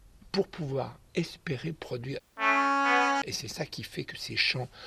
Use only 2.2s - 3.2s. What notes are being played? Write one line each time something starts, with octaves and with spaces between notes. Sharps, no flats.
A3 C#4
B3